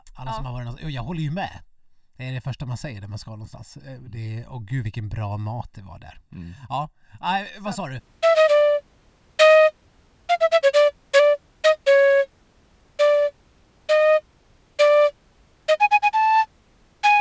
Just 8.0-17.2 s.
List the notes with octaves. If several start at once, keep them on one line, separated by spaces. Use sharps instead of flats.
E5
D#5
D5
D#5
F5
E5
E5
C#5
D5
C#5
D5
D#5
C#5
D5
D#5
D5
D#5
G#5
G#5
G#5
A5
G#5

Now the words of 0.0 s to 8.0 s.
Alla Ja. som har varit någonstans. Och jag håller ju med. Det är det första man säger när man ska någonstans. Eh, Det är, åh gud vilken bra mat det var där. Mm. Ja, Nej, vad sa du?